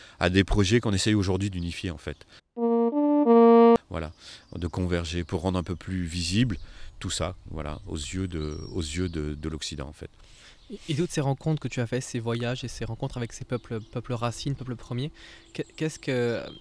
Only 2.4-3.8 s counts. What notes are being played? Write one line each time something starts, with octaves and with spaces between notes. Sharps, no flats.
A#3
D4
A#3